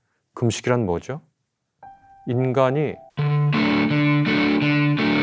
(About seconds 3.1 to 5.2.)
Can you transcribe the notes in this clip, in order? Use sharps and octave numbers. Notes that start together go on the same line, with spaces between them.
D3
F#3 A3 D4 A4
D3
F#3 A3 D4 A4
D3
F#3 A3 D4 A4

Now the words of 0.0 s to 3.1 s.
금식이란 뭐죠? 인간이